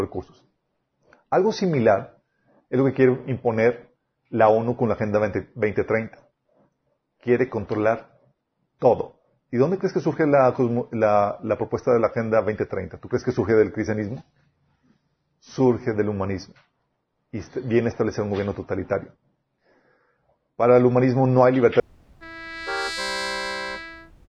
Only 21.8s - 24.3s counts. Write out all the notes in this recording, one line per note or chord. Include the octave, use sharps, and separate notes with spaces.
E4
G4 A#4 C#5
G3 C5